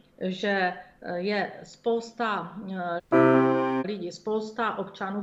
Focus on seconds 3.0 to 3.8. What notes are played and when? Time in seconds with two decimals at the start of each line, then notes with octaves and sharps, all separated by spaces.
3.12 C3 E4
3.33 C4
3.53 C3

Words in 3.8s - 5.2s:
lidí, spousta občanů